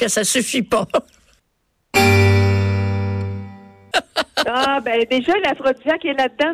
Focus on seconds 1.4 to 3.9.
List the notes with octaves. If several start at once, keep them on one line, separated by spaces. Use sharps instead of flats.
G2 A#3 G4 D6 D#6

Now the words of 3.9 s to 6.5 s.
Ah, ben déjà, l'aphrodisiaque est là-dedans.